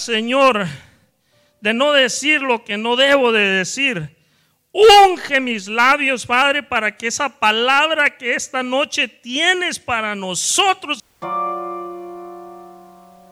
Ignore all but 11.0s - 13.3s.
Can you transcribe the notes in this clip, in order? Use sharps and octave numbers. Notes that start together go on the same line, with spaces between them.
F#3 F4 D5